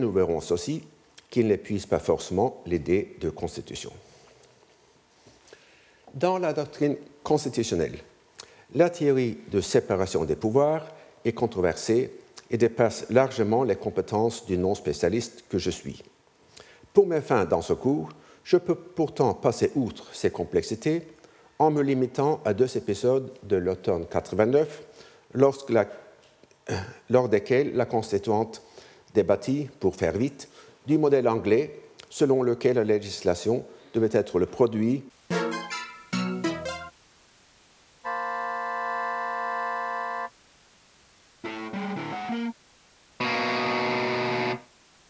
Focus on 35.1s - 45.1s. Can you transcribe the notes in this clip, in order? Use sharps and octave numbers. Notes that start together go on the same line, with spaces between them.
F3 A#3 E4 A4 A#4 C#5
G#5 C6 G6
B5 E6 F6 A6 C7 D7
B2 F#3 E6 F6 C#7
E2 E4 D#5 B5
C5 F5
A#3 C5 A5 B5
E4 A4
G3 G#3
D3 E4
G#3 F#5
A#3 A#4
B2 A#3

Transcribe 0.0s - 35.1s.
nous verrons aussi qu'ils n'épuisent pas forcément l'idée de constitution. Dans la doctrine constitutionnelle, la théorie de séparation des pouvoirs est controversée et dépasse largement les compétences du non-spécialiste que je suis. Pour mes fins dans ce cours, je peux pourtant passer outre ces complexités en me limitant à deux épisodes de l'automne 89, lors desquels la constituante débattit, pour faire vite, du modèle anglais selon lequel la législation devait être le produit